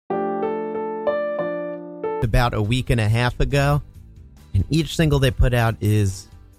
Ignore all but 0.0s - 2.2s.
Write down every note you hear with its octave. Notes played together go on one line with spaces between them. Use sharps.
F3 A3 D4 G4
A4
A4
D5
F3 D4 D5
A4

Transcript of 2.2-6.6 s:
about a week and a half ago. And each single they put out is